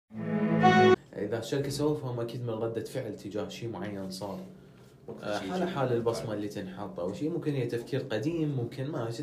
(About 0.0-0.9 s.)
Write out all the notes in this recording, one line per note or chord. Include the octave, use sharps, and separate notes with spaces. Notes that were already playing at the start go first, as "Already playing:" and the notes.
A2 E3 G#3
F#4